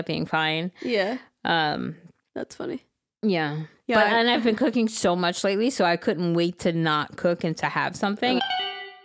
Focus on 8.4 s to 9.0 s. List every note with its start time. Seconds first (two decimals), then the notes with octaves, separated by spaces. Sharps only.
8.41 G5
8.50 F#5
8.59 G4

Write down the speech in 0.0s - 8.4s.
up being fine. yeah, Um, that's funny. Yeah. Yeah, But and I've been cooking so much lately, so I couldn't wait to not cook and to have something.